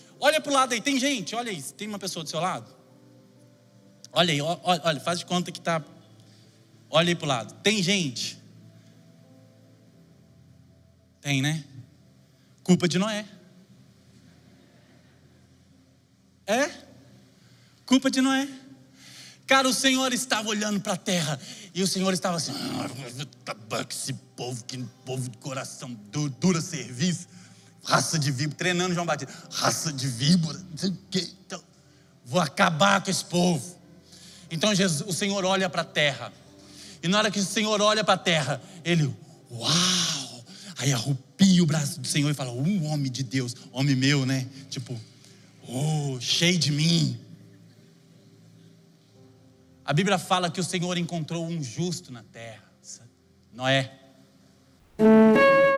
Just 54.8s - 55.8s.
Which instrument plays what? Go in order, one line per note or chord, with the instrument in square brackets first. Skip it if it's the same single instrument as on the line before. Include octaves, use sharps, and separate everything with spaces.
[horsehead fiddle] A3
C#5